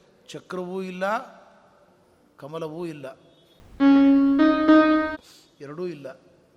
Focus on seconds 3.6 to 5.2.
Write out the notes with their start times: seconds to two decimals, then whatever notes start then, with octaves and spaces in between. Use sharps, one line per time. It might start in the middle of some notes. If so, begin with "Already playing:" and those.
3.80 C#4
4.39 D#4
4.68 D#4